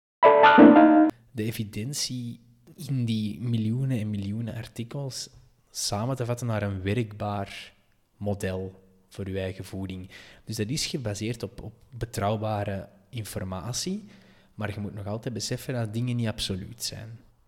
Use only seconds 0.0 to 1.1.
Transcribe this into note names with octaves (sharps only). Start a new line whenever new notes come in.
A4 D5 E5 B5
A5 D6 D#6 F6 F#6
A3 A#3 C4 D4 E4
D#4 F5